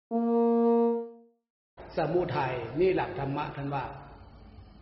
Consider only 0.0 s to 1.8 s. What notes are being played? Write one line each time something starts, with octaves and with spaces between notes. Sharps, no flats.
A#3